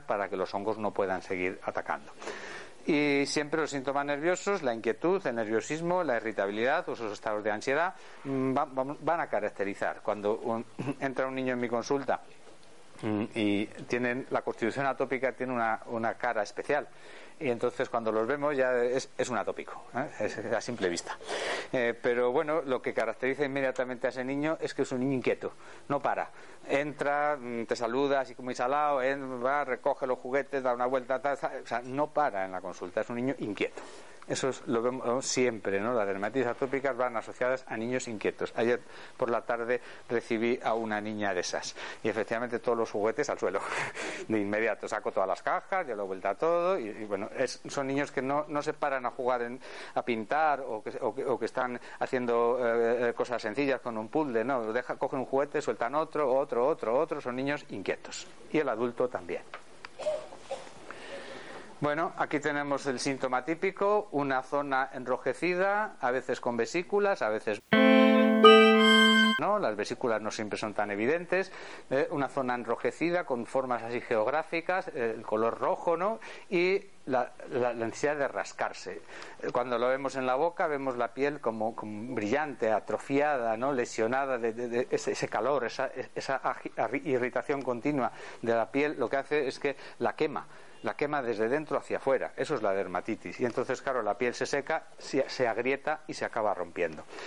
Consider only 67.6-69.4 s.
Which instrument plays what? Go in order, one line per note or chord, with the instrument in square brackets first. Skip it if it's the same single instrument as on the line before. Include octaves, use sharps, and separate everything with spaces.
[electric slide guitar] A3 [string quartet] C4
[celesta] A4 D#6 F#7 [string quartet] E5 G5
[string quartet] C6 G6